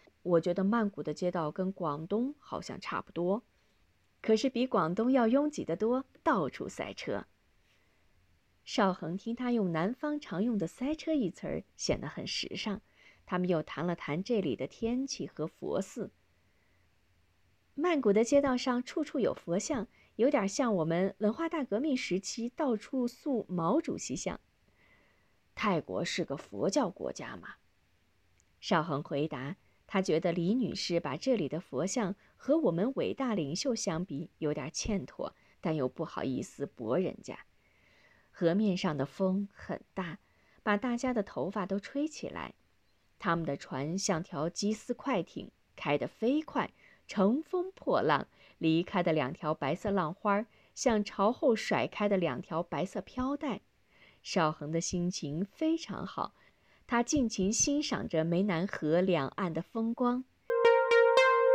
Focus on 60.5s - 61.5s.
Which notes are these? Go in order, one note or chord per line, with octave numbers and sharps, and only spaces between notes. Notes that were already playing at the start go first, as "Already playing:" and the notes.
Already playing: A#4 C5
A#4
A#4
C5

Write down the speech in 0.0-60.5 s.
：“我觉得曼谷的街道跟广东好像差不多，可是比广东要拥挤得多，到处塞车。”邵恒听他用南方常用的“塞车”一词儿，显得很时尚。他们又谈了谈这里的天气和佛寺。曼谷的街道上处处有佛像，有点像我们文化大革命时期到处塑毛主席像。泰国是个佛教国家嘛？邵恒回答。他觉得李女士把这里的佛像和我们伟大领袖相比有点欠妥，但又不好意思驳人家。河面上的风很大，把大家的头发都吹起来。他们的船像条缉私快艇，开得飞快。乘风破浪，离开的两条白色浪花像朝后甩开的两条白色飘带。邵恒的心情非常好，他尽情欣赏着湄南河两岸的风光，